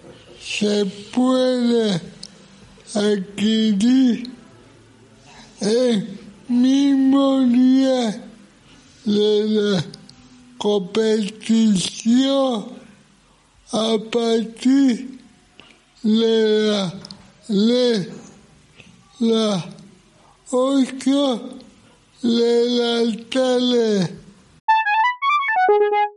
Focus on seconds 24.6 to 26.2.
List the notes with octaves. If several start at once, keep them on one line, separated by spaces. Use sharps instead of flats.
A5
G#5
A5
B5
C#6
D6
C#6
A5
F#5
G#4
G#4
G#4